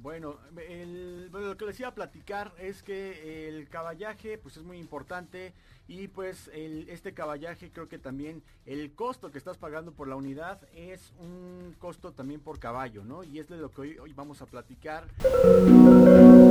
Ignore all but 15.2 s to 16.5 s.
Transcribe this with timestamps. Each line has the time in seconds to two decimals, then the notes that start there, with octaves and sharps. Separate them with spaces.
15.24 C5
15.34 B4
15.44 F#3 A#4
15.67 B3 D#4 F#4
15.87 C5
15.91 F#3 B4
16.06 C#5
16.15 B3 D#4 F#4 C5
16.28 B4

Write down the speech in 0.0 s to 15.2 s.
Bueno, lo que les iba a platicar es que el caballaje pues es muy importante y pues este caballaje creo que también el costo que estás pagando por la unidad es un costo también por caballo, ¿no? Y es de lo que hoy, vamos a platicar.